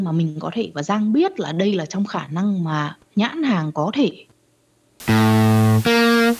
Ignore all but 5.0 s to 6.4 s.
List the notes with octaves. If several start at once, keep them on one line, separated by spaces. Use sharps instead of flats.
A2
A#3